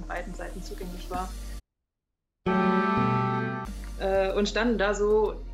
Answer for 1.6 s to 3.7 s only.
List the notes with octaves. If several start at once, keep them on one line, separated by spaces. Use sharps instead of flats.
F#3 G3 A3 G4 A4
B2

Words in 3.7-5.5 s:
Äh, und standen da so